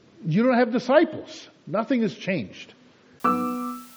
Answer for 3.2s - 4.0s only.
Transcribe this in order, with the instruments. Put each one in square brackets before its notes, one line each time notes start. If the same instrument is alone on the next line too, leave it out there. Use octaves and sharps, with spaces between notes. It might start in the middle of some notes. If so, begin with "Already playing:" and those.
[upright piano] B3 D6 E6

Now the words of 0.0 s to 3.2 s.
you don't have disciples. Nothing has changed.